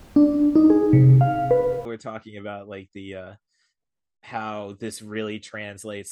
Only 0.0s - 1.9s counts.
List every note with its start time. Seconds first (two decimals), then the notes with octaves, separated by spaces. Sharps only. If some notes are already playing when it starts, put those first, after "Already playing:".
0.16 D4
0.55 D#4
0.70 G#4
0.93 C3
1.21 F5
1.51 B4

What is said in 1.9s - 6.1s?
We're talking about like the uh how this really translates.